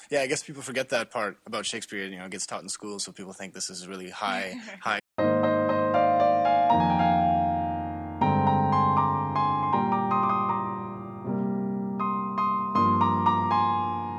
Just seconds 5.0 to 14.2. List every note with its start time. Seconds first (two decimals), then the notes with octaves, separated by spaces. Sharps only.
5.18 G#2 D#3 A#3 C5 D#5
5.43 C5 D#5
5.69 C5 D#5
5.94 D5 F5
6.20 D5
6.45 F5 G#5
6.70 F2 D#3 A#3 A#5
6.80 G#5
6.90 G5
6.99 F5 G#5
8.21 G2 D3 G#3 C4 G5 A#5
8.47 G5 A#5
8.72 G#5 C6
8.97 A#5 D6
9.35 G#5 C6
9.63 C6
9.72 A#2 G3 A#3 G5 A#5
9.92 A#5 D6
10.11 C6 D#6
10.23 D6
10.29 C6 D#6
10.49 A#5 D6
11.24 C3 G3 A#3
12.00 C6 D#6
12.38 C6 D#6
12.75 G2 F3 A#3 C6 D#6
13.01 A#5 D6
13.26 A#5 D6
13.51 G#5 C6